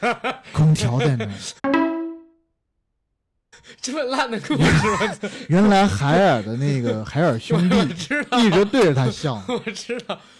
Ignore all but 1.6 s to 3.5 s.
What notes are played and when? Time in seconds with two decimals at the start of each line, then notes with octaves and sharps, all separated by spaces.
1.64 C#4
1.74 E4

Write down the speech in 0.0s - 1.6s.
空调在那儿。